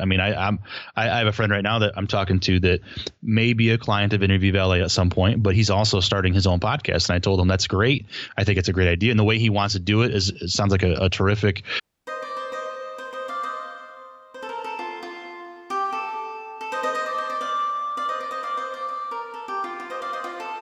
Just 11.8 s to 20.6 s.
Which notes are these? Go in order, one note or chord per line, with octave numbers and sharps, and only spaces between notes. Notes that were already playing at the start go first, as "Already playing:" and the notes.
C5 D#5
D5
C5
C5 D#5
C5
C5 D#5
D5 F5
C5 D#5
C5
A4
A#4
A4
F4
F4
G4
A4
A4
C5 D#5
C5 D#5
C5 D#5
D5
C5
D5
D5 F5
D5 F5
C5 D#5
D5
C5 D#5
D5 F5
C5 D#5
D5
D5
A#4
A4
G4
F4
F4
C5 D#5
D5 F5
C5 D#5
F4
A4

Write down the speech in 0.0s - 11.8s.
I mean, I, I'm I, I have a friend right now that I'm talking to that may be a client of Interview Valet at some point, but he's also starting his own podcast. And I told him that's great. I think it's a great idea, and the way he wants to do it is it sounds like a, a terrific